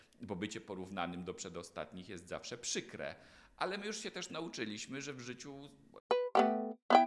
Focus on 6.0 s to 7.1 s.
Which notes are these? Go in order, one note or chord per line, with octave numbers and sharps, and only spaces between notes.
B4
A3 B3 G4
B3 E4 G5